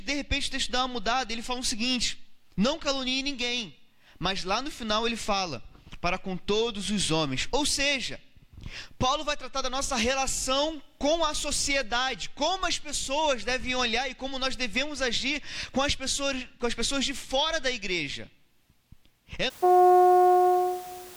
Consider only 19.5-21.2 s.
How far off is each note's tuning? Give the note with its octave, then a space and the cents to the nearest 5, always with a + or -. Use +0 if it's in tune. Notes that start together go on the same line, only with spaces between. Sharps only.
F#4 -40